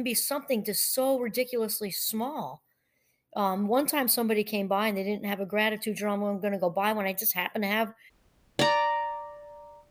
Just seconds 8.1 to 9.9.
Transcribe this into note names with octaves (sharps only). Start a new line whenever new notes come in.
D5 A#5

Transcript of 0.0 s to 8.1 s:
be something just so ridiculously small um, one time somebody came by and they didn't have a gratitude journal. I'm going to go buy one. I just happen to have